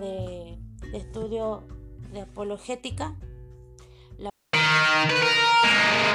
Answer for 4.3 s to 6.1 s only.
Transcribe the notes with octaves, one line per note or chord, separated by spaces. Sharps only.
D#3
B4
A#4
G#3 A#3